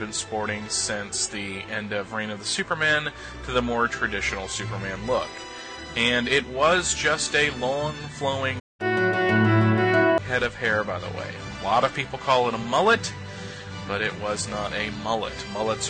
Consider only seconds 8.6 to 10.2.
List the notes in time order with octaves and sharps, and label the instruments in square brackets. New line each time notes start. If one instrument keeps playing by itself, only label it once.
[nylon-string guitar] A2 [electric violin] F#4
[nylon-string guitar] F#3
[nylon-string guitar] F#3 [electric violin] F#4
[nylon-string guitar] A2
[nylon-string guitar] A2 [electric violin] E4
[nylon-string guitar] F#3
[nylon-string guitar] F#3 [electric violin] F#4
[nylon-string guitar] E4